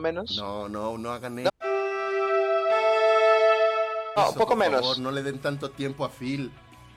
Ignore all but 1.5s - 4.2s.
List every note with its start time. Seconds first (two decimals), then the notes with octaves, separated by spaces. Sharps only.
1.62 G4 E5
2.69 A4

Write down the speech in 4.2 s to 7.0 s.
No, poco por menos. favor, no le den tanto tiempo a Phil.